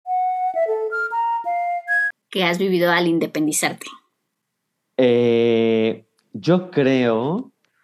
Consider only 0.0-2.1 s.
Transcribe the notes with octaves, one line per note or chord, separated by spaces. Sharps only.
F#5
E5
A4
F6
A#5
F5
G#6